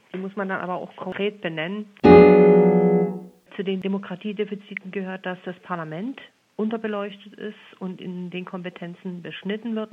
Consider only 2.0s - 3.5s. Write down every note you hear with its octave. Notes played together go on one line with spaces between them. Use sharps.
F3 F#3 B3 D4 G#4